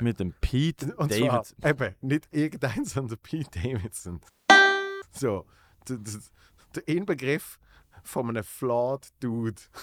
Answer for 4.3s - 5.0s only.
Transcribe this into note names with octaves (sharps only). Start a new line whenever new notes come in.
G4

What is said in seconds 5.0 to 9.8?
So, der, Inbegriff von einem flawed Dude.